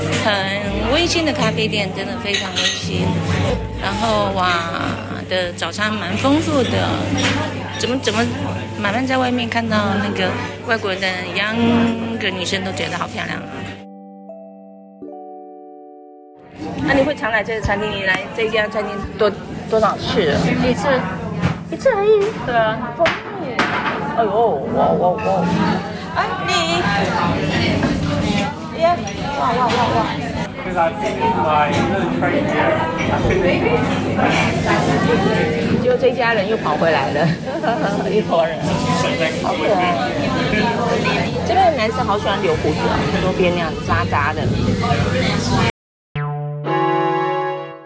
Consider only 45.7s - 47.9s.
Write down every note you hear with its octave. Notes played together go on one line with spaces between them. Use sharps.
D3
E3 F#4 C#5 G#5 C6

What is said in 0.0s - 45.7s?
很温馨的咖啡店，真的非常温馨。然后哇，的早餐蛮丰富的，怎么怎么？马上在外面看到那个外国的洋的女生都觉得好漂亮啊！那你会常来这个餐厅？你来这家餐厅多多少次了？一次，一次而已。对啊，丰富。哎呦，哇哇哇！哎你，耶！哇哇哇哇！就这家人又跑回来了，一伙人，好可爱。这边的男生好喜欢留胡子啊，多边那样渣渣的。